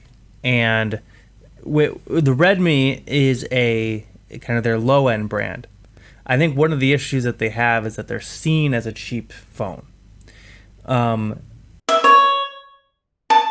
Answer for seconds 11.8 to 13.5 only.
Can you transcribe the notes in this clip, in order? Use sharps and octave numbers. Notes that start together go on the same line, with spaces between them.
E5
C#5
A5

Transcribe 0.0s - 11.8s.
and wi- the Redmi is a kind of their low end brand. I think one of the issues that they have is that they're seen as a cheap phone, um,